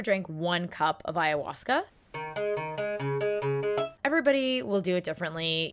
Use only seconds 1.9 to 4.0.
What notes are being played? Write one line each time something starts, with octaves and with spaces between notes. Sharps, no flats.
D#3
G#3
D#3
G#3
C#3
G#3
C#3
G#3
E5